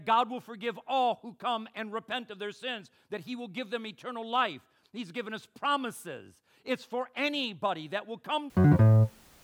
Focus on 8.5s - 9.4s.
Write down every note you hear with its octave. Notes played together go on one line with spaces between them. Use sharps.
F#2
D3
F2
A2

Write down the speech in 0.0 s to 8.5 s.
God will forgive all who come and repent of their sins, that He will give them eternal life. He's given us promises. It's for anybody that will come